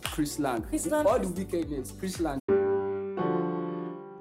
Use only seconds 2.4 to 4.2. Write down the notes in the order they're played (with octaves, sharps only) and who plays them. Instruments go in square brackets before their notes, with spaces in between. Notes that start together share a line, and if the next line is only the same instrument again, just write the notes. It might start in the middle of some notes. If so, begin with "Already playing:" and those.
[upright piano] G2 [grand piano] G3
[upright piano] D3 F3 F#4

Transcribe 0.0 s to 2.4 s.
Chrisland. Chris Land- All the wickedness. Chrisland.